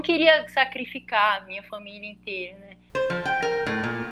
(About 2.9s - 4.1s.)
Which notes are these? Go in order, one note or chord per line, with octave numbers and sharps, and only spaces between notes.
C5
F3
G5
A#4
A2
A#2